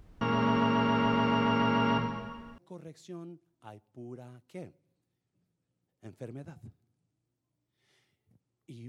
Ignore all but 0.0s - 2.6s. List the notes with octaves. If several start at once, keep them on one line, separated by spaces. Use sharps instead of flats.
A#2 E3 G#3 A#3 C#4 F6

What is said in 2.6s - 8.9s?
corrección, hay pura qué? Enfermedad. Y